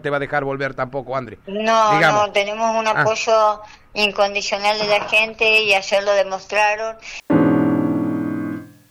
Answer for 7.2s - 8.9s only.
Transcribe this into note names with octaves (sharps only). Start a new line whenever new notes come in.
G#2 B2 E3 C#4 D4